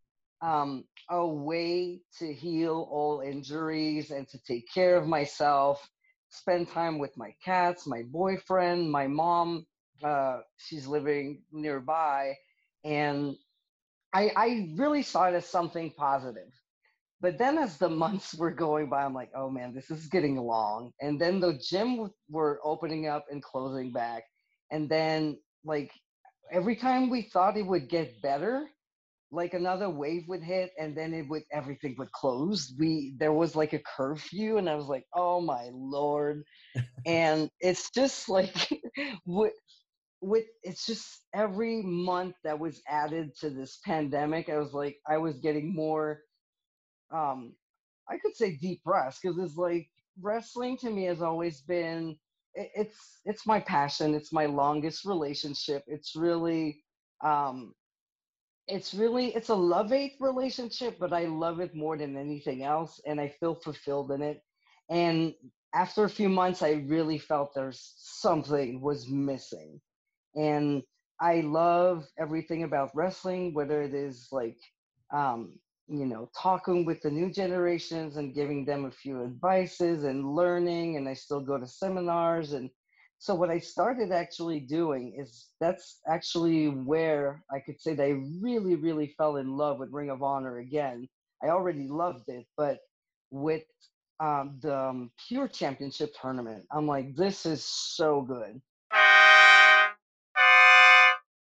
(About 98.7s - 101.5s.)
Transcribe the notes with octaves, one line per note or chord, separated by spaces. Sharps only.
G#3 F#4 D#5 G5
C5 D5 F#5 D#6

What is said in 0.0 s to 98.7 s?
um, a way to heal all injuries and to take care of myself, spend time with my cats, my boyfriend, my mom. Uh, she's living nearby. And I, I really saw it as something positive. But then as the months were going by, I'm like, oh man, this is getting long. And then the gym were opening up and closing back. And then, like, every time we thought it would get better, like another wave would hit and then it would everything would close. We there was like a curfew and i was like oh my lord. And it's just like with with it's just every month that was added to this pandemic i was like i was getting more um i could say depressed because it's like wrestling to me has always been it, it's it's my passion. It's my longest relationship. It's really um it's really it's a love hate relationship but i love it more than anything else and i feel fulfilled in it. And after a few months i really felt there's something was missing. And i love everything about wrestling whether it is like um, you know talking with the new generations and giving them a few advices and learning and i still go to seminars and so what I started actually doing is that's actually where I could say that I really, really fell in love with Ring of Honor again. I already loved it, but with um, the um, Pure Championship tournament, I'm like, this is so good.